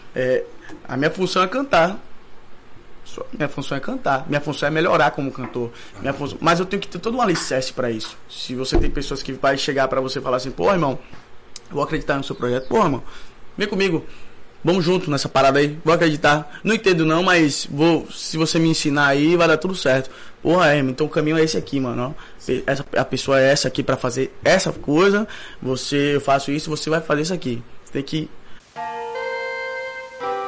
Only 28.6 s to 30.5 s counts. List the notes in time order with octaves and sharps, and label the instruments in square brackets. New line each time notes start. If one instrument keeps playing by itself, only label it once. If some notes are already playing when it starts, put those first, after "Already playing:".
[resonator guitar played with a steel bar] A#3 [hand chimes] F5 A5
[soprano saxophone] C5 [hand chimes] A#5
[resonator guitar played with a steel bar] C4 G4 [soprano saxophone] B4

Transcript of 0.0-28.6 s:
é, a minha função é cantar. Minha função é cantar. Minha função é melhorar como cantor. Minha função, mas eu tenho que ter todo um alicerce pra isso. Se você tem pessoas que vai chegar pra você e falar assim, pô, irmão, eu vou acreditar no seu projeto. Pô, irmão, vem comigo. Vamos junto nessa parada aí. Vou acreditar. Não entendo não, mas vou. Se você me ensinar aí, vai dar tudo certo. Porra, é, então o caminho é esse aqui, mano. Essa, a pessoa é essa aqui pra fazer essa coisa. Você, eu faço isso, você vai fazer isso aqui. Você tem que.